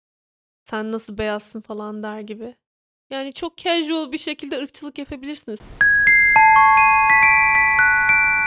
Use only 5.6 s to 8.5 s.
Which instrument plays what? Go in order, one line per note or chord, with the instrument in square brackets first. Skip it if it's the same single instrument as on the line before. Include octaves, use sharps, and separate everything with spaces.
[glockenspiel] G#6
C7
A5
C#6
D#7
B6
D7
B6
F#6
D7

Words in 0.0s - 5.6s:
Sen nasıl beyazsın falan der gibi. Yani çok casual bir şekilde ırkçılık yapabilirsiniz.